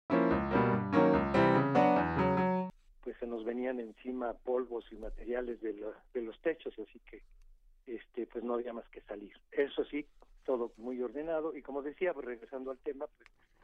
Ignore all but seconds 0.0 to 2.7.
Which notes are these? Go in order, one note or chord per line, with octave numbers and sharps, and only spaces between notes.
F3 A#3 C#4 E4
C#2
B2 G3 A#3
G2
D#3 F#3 A#3 C#4
C#2
C3 E3 G3 C4
C#3
F#3 B3 D4 F#4
E2
C#3 F#3
F#3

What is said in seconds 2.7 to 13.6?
pues se nos venían encima polvos y materiales de, de los techos así que este pues no había más que salir eso sí todo muy ordenado y como decía, pues, regresando al tema, pues